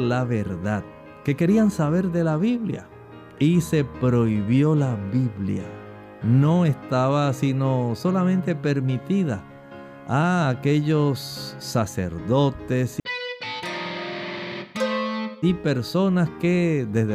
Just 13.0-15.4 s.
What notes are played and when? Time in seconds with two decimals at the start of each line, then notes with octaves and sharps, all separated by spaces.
13.07 B4
13.42 B4 A5
13.63 F3 G3 D#4 D#5
14.76 A3 C5 D#5